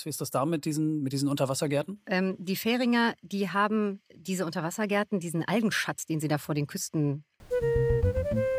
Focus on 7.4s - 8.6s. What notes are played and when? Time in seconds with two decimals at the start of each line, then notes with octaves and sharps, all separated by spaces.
7.51 B4
7.61 C#3 A#4
7.75 C3
7.90 B2
8.02 F#2 B4
8.13 F2 C5
8.24 D5
8.31 A2
8.35 C5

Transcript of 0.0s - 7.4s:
Wie ist das da mit diesen mit diesen Unterwassergärten? Ähm, die Färinger, die haben diese Unterwassergärten, diesen Algenschatz, den sie da vor den Küsten